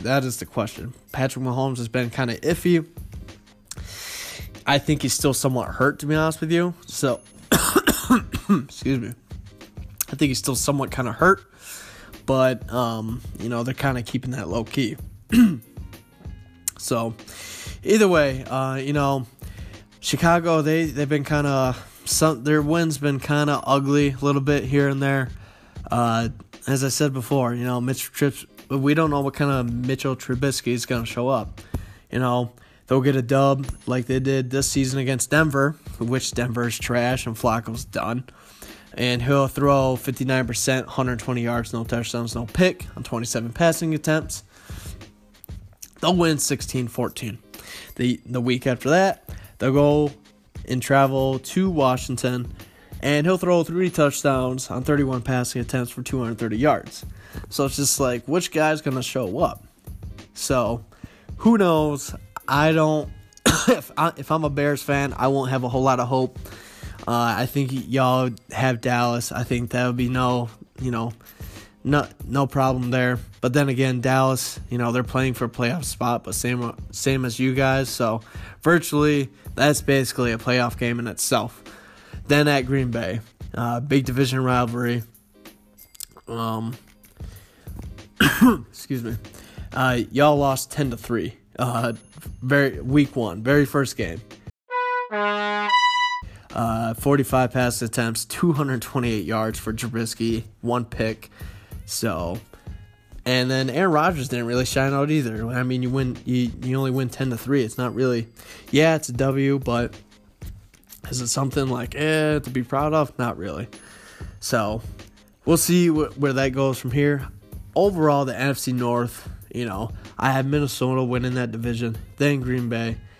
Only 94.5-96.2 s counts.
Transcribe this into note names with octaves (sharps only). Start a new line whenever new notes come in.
B4
G#3
B5